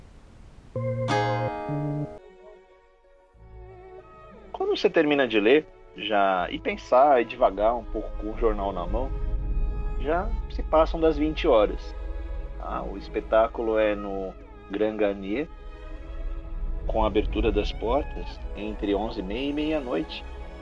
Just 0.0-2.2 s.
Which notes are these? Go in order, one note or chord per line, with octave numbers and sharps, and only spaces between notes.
A#2 C5
A#3 D#4 G#4
D3